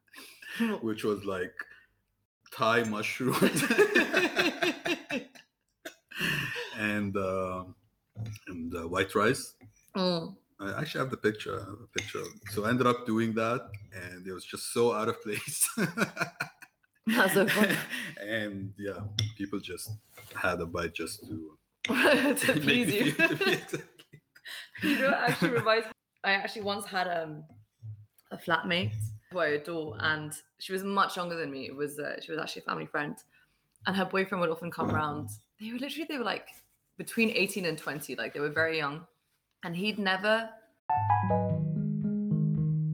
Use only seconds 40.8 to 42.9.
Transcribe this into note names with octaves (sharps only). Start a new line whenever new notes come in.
F#5 A5
G#2
G#5 B5
F#3
B4 D#5
D#3
G#3
G#3
D#3
D#3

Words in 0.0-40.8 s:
which was like Thai mushrooms and um and uh, white rice. Mm. I actually have the picture. Have a picture. So I ended up doing that, and it was just so out of place. That's so funny. and yeah, people just had a bite just to to please you. you know, actually reminds I actually once had um, a flatmate who I adore, and she was much younger than me. It was uh, she was actually a family friend, and her boyfriend would often come mm-hmm. around. They were literally they were like between eighteen and twenty, like they were very young, and he'd never,